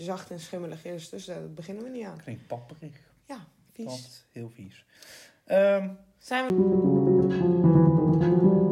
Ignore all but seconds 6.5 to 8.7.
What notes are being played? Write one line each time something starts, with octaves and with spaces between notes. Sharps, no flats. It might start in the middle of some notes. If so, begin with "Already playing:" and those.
Already playing: F#3
G3
F#3
C#3
F#3
F#3
F#3
F3
E3
E3
E3
D#3
E3
F3
F#3
G3